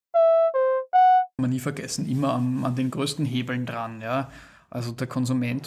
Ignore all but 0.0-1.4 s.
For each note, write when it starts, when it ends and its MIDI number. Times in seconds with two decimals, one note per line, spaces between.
0.15 0.47 76
0.54 0.80 72
0.94 1.21 78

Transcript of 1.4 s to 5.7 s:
man nie vergessen, immer an, an den größten Hebeln dran, ja. Also der Konsument